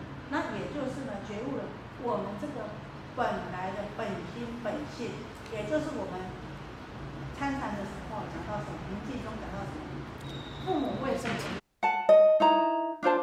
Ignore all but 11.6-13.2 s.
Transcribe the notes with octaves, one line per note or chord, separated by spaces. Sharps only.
F#5 A5
D#5
D#4 E4 A#5
D4 F4 C5 A5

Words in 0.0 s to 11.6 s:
那也就是呢，觉悟了我们这个本来的本心本性，也就是我们参禅的时候讲到什么？临济中讲到什么？父母未生之